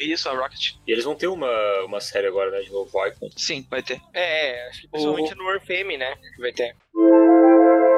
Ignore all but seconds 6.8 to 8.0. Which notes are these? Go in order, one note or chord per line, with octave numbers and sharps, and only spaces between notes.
E4 A4 C5 C6
A5
F5
G5
F5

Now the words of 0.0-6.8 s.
Isso, a Rocket. E eles vão ter uma, uma série agora, né? De novo, Icon. Sim, vai ter. É, acho que principalmente Earthfame, né? Que vai ter.